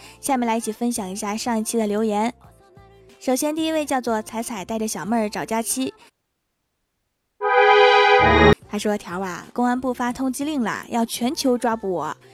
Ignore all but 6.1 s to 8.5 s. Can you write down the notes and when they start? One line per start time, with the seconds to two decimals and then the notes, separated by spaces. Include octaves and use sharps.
7.40 G#4 B4 G5
8.18 D#2 A2 G#4 A#6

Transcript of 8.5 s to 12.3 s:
他说：“条啊，公安部发通缉令了，要全球抓捕我，